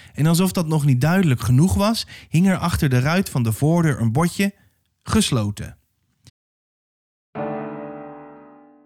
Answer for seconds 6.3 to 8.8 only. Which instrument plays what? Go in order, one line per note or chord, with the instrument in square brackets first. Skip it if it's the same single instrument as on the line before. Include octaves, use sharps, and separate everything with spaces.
[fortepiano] D2 D#3 [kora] A3 B3 D4